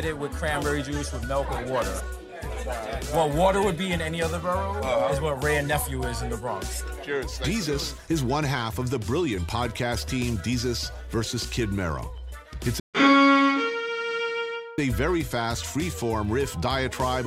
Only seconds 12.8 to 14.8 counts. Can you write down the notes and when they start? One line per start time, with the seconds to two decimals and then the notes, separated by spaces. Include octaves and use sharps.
12.95 C#4
13.58 A#4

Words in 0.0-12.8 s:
it with cranberry juice, with milk, and water. What water would be in any other borough uh-huh. is what Wray and Nephew is in the Bronx. Cheers. Desus is one half of the brilliant podcast team Desus versus Kid Mero. It's